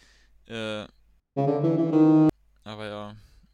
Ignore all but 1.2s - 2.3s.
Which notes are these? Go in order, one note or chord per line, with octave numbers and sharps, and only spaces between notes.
C#3
D3
E3
E3
D#3